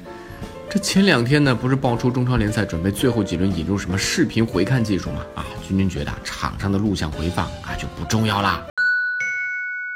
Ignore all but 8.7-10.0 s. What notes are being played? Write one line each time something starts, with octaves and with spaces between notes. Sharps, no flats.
F#6
C#7